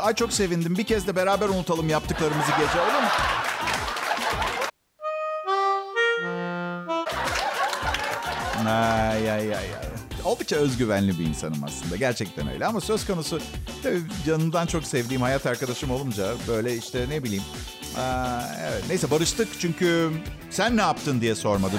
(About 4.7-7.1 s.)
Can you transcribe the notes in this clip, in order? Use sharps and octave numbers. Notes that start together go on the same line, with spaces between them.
D#5
G4
A#4
F3
E4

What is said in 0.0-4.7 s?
Ay çok sevindim. Bir kez de beraber unutalım yaptıklarımızı gece olur mu?